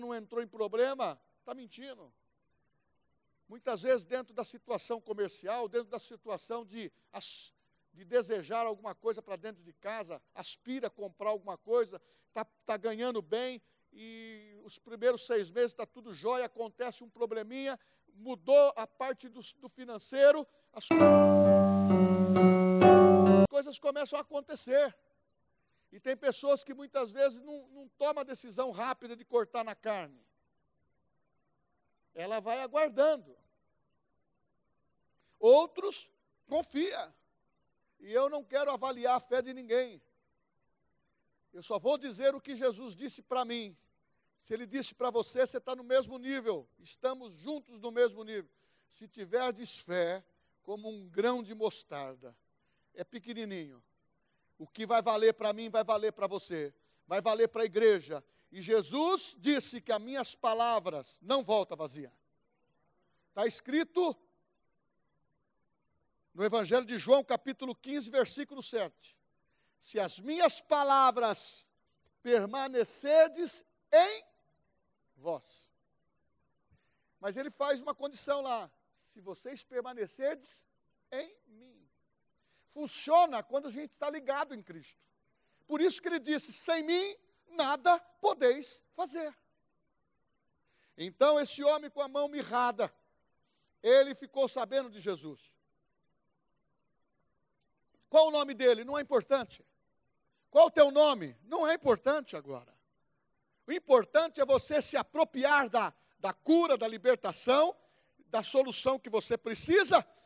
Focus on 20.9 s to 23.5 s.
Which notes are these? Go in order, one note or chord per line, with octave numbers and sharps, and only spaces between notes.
E4
G2 D4
G2
F#3
F#3
G2 F#4
G3